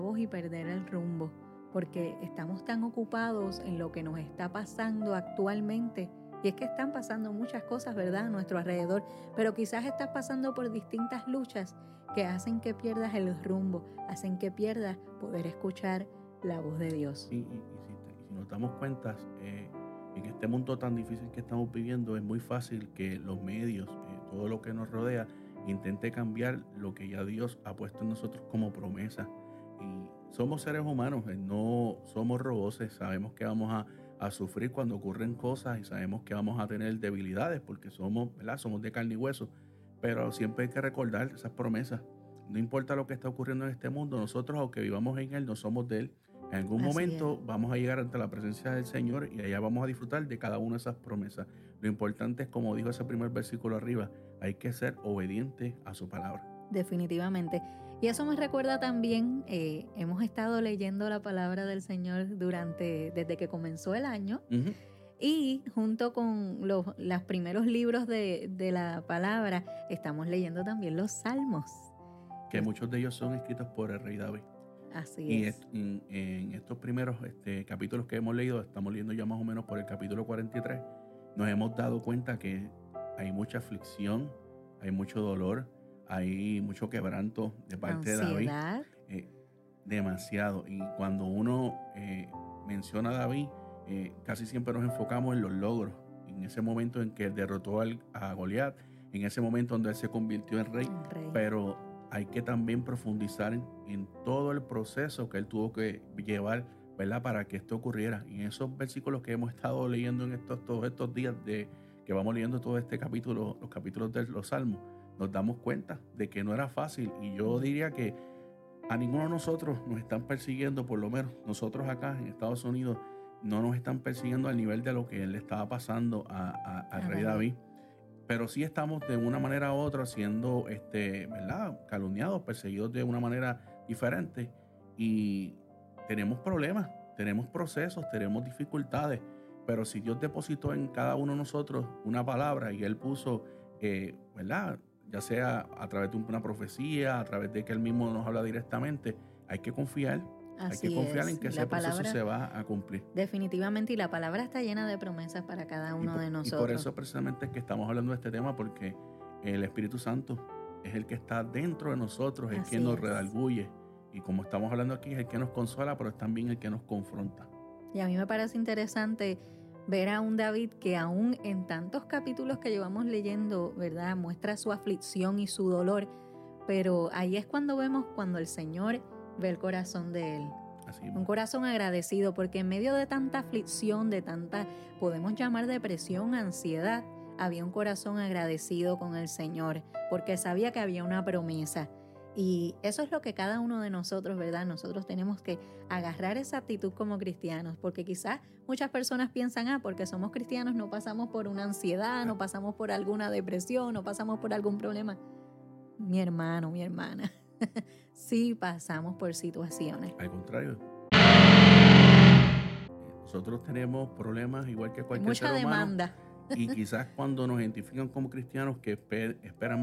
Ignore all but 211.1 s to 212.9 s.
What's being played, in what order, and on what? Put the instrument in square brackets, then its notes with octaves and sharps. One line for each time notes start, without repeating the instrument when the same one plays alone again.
[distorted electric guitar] C2 F2